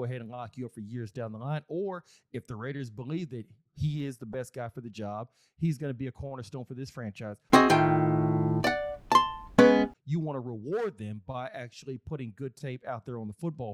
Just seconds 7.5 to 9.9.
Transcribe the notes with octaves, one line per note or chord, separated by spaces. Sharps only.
C4 F#4 G#4 D#5
A2 D#3 F4 G5
D5 F#5
A5 C6
G#3 B3 C#4 B4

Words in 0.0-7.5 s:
ahead and lock you up for years down the line. Or if the Raiders believe that he is the best guy for the job. He's going to be a cornerstone for this franchise.